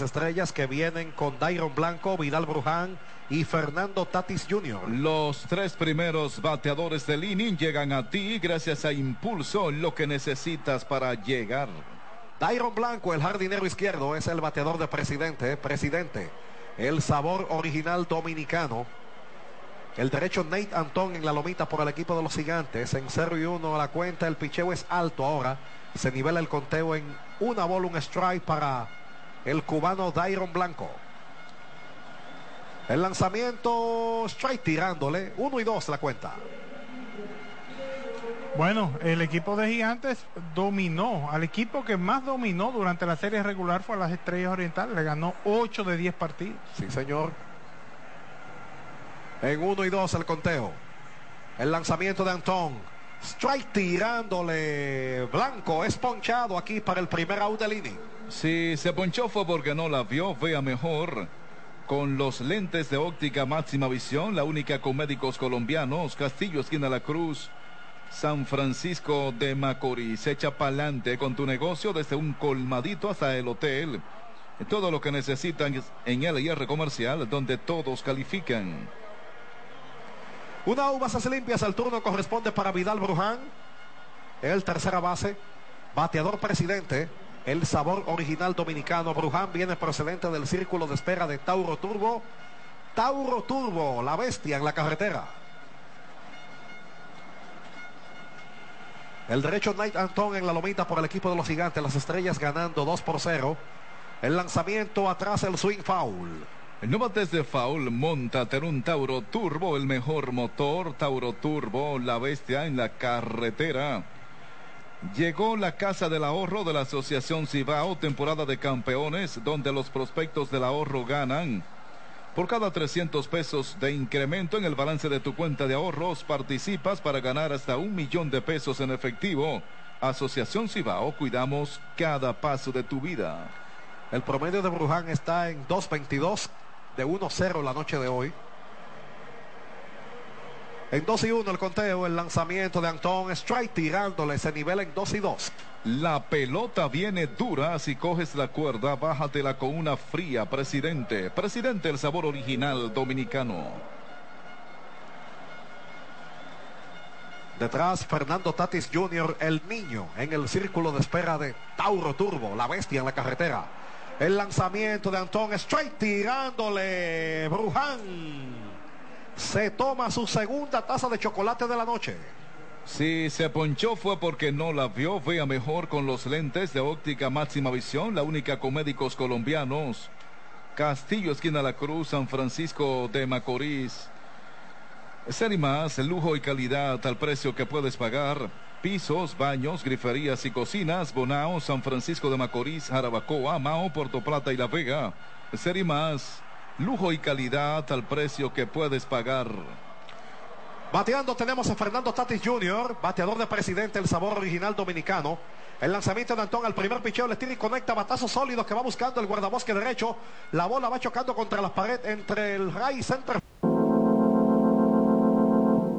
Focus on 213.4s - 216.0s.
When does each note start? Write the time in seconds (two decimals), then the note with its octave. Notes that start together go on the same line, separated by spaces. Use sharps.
213.63 E3 F#3 A3 A#3 C4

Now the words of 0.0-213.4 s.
Estrellas que vienen con Dairon Blanco, Vidal Bruján y Fernando Tatis Jr. Los tres primeros bateadores del inning llegan a ti gracias a Impulso, lo que necesitas para llegar. Dairon Blanco, el jardinero izquierdo, es el bateador de presidente. Presidente, el sabor original dominicano. El derecho Nate Antón en la lomita por el equipo de los gigantes. En 0 y 1 a la cuenta. El picheo es alto ahora. Se nivela el conteo en una bola, un strike para el cubano Dairon Blanco. El lanzamiento, strike tirándole. Uno y dos la cuenta. Bueno, el equipo de Gigantes dominó. Al equipo que más dominó durante la serie regular fue a las Estrellas Orientales. Le ganó 8 de 10 partidos. Sí, señor. En uno y dos el conteo. El lanzamiento de Antón. Strike tirándole Blanco. Es ponchado aquí para el primer out del inning. Si se ponchó fue porque no la vio. Vea mejor. Con los lentes de óptica máxima visión, la única con médicos colombianos, Castillo, esquina La Cruz, San Francisco de Macorís. Echa pa'lante con tu negocio desde un colmadito hasta el hotel. Todo lo que necesitan en el IR comercial, donde todos califican. Una uva se limpias, el turno corresponde para Vidal Bruján. El tercera base, bateador presidente. El sabor original dominicano. Bruján viene procedente del círculo de espera de Tauro Turbo. Tauro Turbo, la bestia en la carretera. El derecho Knight Anton en la lomita por el equipo de los gigantes. Las estrellas ganando 2 por 0. El lanzamiento atrás, el swing foul. No bates de foul, montate en un Tauro Turbo, el mejor motor. Tauro Turbo, la bestia en la carretera. Llegó la Casa del Ahorro de la Asociación Cibao, temporada de campeones, donde los prospectos del ahorro ganan. Por cada 300 pesos de incremento en el balance de tu cuenta de ahorros, participas para ganar hasta un millón de pesos en efectivo. Asociación Cibao, cuidamos cada paso de tu vida. El promedio de Bruján está en 2.22 de 1-0 la noche de hoy. En 2 y 1 el conteo, el lanzamiento de Antón Strike tirándole ese nivel en 2 y 2. La pelota viene dura, si coges la cuerda, bájatela con una fría, presidente. Presidente, el sabor original dominicano. Detrás, Fernando Tatis Jr., el niño, en el círculo de espera de Tauro Turbo, la bestia en la carretera. El lanzamiento de Antón Strike tirándole Bruján se toma su segunda taza de chocolate de la noche. Si se ponchó fue porque no la vio. Vea mejor con los lentes de óptica máxima visión, la única con médicos colombianos. Castillo, esquina La Cruz, San Francisco de Macorís. Más, lujo y calidad al precio que puedes pagar. Pisos, baños, griferías y cocinas. Bonao, San Francisco de Macorís, Jarabacoa, Mao, Puerto Plata y La Vega. Más. Lujo y calidad al precio que puedes pagar. Bateando tenemos a Fernando Tatis Jr., bateador de presidente, el sabor original dominicano. El lanzamiento de Antón al primer picheo le y conecta batazo sólido que va buscando el guardabosque derecho. La bola va chocando contra la pared entre el right center